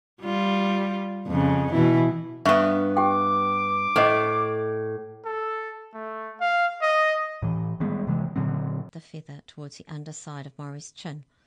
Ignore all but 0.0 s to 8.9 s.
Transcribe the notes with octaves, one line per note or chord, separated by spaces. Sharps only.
G3 F4
F2 C#3
B2 E3 E4
G2 B3 E5 C#6
G4 G5 D6
A2 A4 C5 D#5
A4
A3
F5
D#5
A2 E3
D#3 G3 G#3 B3
C3 E3 F3 G#3
A#2 D3 F#3 C4